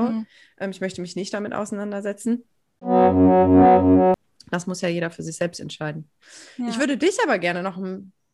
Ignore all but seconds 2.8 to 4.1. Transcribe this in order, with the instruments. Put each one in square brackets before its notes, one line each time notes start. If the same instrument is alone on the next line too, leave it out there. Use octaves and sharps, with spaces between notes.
[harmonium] F#3 B3
F#2
F#3
F#2
F#3 B3
F#2
F#3